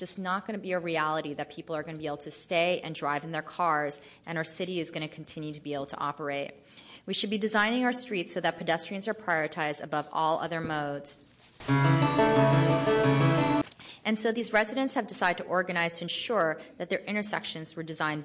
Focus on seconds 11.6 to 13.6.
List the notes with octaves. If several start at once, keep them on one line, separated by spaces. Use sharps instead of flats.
C#3
E3
D4
A3
C#3
E3
D4
A3
C#3
E3
D4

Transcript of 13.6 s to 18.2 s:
And so these residents have decided to organize to ensure that their intersections were designed